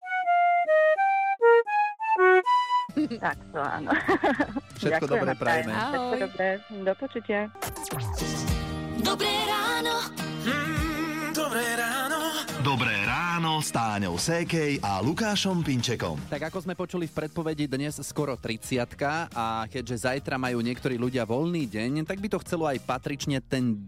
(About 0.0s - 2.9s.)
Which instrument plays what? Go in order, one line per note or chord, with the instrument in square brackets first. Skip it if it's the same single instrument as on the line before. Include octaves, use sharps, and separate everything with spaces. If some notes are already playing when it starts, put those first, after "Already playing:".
[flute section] F#5
F5
D#5
G5
A#4
G#5
A5
F#4
B5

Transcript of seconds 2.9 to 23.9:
tak to áno. Všetko dobré prajeme. Všetko dobré. Do počutia. Dobré ráno. Mm, dobré ráno. S Táňou Sékej a Lukášom Pinčekom. Tak ako sme počuli v predpovedi, dnes skoro 30 a keďže zajtra majú niektorí ľudia voľný deň, tak by to chcelo aj patrične ten